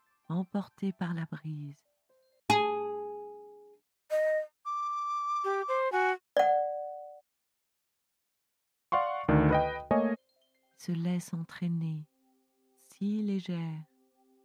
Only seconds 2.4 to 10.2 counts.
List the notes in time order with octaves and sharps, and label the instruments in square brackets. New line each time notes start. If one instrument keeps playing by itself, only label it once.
[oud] G#4
[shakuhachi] D#5
[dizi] D6
[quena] G4
C5
[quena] F#4 [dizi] G#5
[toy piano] D5 F#5
[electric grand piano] D5 F5 F#5 C6 C#6
D2 D#3 D4
B4 D#5 G5
A3 A#3 C#5 D#5 G#5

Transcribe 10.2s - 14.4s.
Il se laisse entraîner, si légère